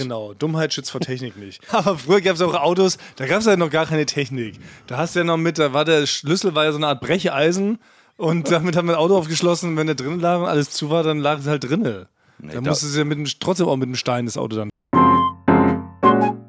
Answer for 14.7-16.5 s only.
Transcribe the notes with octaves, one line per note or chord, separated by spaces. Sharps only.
F#2 C#3 F3 G#3 C4 C6
F#2 C#3 F3 G#3 C4
A#2 G#3 C#4 F#4 C6
G#5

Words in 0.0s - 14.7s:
genau. Dummheit schützt vor Technik nicht. Aber früher gab es auch Autos, da gab es ja noch gar keine Technik. Da hast du ja noch mit, da war der Schlüssel war ja so eine Art Brecheisen und damit haben wir ein Auto aufgeschlossen. Wenn der drin lag und alles zu war, dann lag es halt drinne. dann da- musstest du ja mit dem, trotzdem auch mit dem Stein das Auto dann